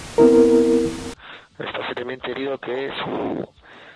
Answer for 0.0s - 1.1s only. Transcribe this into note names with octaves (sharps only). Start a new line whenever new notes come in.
B3 C4 E4 A#4